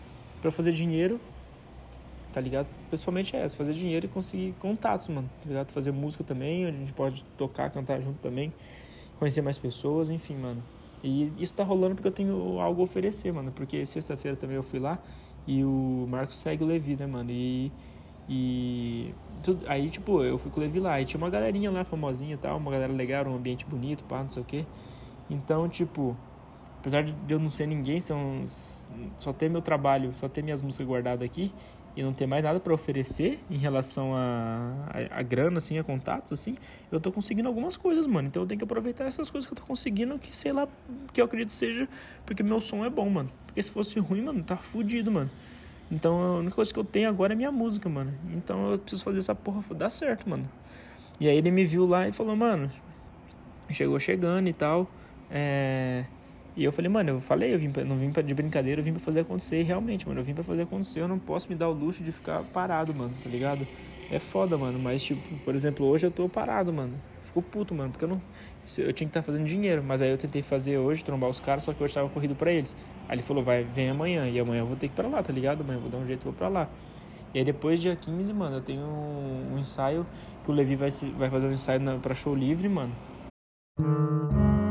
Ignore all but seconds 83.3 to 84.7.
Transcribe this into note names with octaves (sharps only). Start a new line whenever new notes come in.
D3 D#3
C#2 F#2 G#3